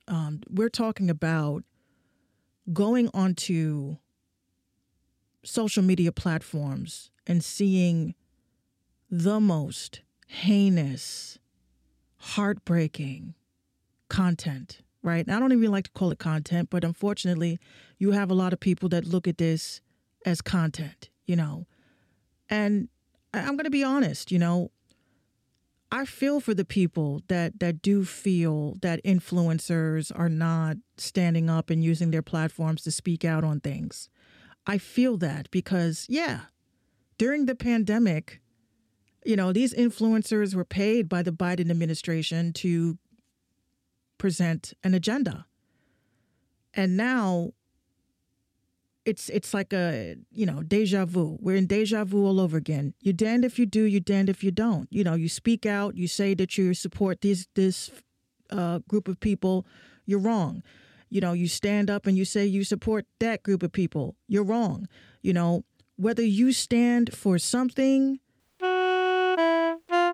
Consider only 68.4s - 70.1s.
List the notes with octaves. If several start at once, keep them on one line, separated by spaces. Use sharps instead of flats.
F#4
E4
F4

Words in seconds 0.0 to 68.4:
Um, we're talking about going onto social media platforms and seeing the most heinous, heartbreaking content, right? And I don't even like to call it content, but unfortunately, you have a lot of people that look at this as content, you know. And I'm going to be honest, you know, I feel for the people that that do feel that influencers are not standing up and using their platforms to speak out on things. I feel that because yeah, during the pandemic, you know, these influencers were paid by the Biden administration to present an agenda. And now it's it's like a you know deja vu. We're in deja vu all over again. You're damned if you do. You're damned if you don't. You know, you speak out. You say that you support this this uh, group of people. You're wrong. You know, you stand up and you say you support that group of people. You're wrong. You know, whether you stand for something